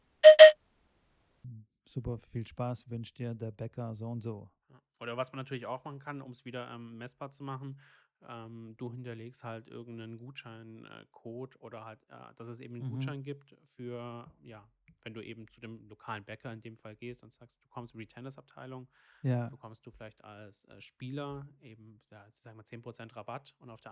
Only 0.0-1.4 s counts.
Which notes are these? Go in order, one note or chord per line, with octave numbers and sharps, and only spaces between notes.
D#5
D#5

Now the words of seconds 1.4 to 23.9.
super viel Spaß wünscht dir der Bäcker so und so. Oder was man natürlich auch machen kann, um es wieder ähm, messbar zu machen, ähm, du hinterlegst halt irgendeinen Gutscheincode äh, oder halt, äh, dass es eben einen mhm. Gutschein gibt für, ja, wenn du eben zu dem lokalen Bäcker in dem Fall gehst und sagst, du kommst über die Tennisabteilung, ja. bekommst du vielleicht als äh, Spieler eben, ja, sagen wir 10% Rabatt und auf der